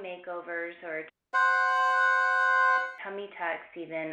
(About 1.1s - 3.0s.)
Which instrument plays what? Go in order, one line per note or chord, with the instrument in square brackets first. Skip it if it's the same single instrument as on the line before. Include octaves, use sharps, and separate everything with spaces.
[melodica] C5 F#5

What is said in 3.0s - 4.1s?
tummy tucks, even,